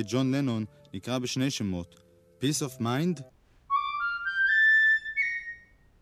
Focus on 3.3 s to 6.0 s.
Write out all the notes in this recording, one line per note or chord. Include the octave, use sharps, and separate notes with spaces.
C#6
D6
F6
G6
G6
A6
C#7
A#6